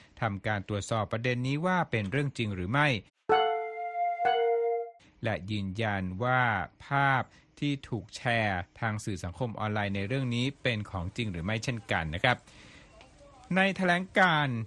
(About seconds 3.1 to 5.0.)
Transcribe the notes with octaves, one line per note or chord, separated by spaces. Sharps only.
A4 F5 F#5
A#4 F#5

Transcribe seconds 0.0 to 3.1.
ทำการตรวจสอบประเด็นนี้ว่าเป็นเรื่องจริงหรือไม่